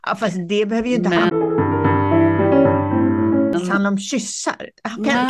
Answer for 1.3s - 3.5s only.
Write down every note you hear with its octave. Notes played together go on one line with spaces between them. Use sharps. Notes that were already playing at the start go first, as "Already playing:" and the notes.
E3 A4
G#4
A4
G2
A#4
G2
E3 E4
G3
C#4
G2
A2 C4
A2
C#4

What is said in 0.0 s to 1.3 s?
Ja, fast det behöver ju inte Men...